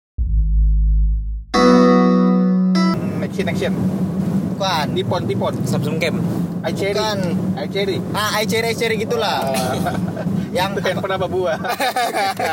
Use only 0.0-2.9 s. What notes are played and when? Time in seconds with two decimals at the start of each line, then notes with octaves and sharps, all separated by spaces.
0.18 G#1
1.54 F#3 B3 E4 F#4
2.75 E4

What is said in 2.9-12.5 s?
Hmm, Action action. bukan Tipon tipon. Samsung Cam. iCherry. Bukan. iCherry. ah iCerry iCerry gitulah yang handphone apa buah